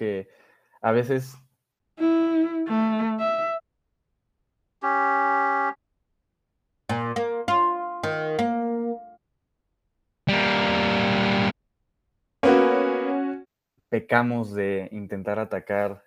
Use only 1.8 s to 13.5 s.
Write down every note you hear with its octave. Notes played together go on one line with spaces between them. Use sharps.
E4
A3
E5
C#4 G4
A#2
A#3
F4
D#3
A#3
G3 A#3
A#3 B3 C#4 F#4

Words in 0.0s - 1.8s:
que a veces